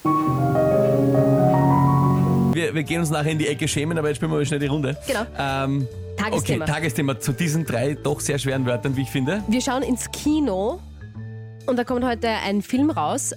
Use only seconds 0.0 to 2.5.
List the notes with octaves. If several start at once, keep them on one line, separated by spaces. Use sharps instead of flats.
D#3 C#6
F1
F5
F1
D#5
G#3 C#5
C#4 C#5
C#2 D#5
F3 F#5
A#5
F#1
B5
F#1
C#6
F#3 C#6
A#3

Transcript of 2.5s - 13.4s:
wir, wir gehen uns nachher in die Ecke schämen, aber jetzt spielen wir mal schnell die Runde. Genau. Ähm, Tagesthema. Okay, Tagesthema zu diesen drei doch sehr schweren Wörtern, wie ich finde. Wir schauen ins Kino und da kommt heute ein Film raus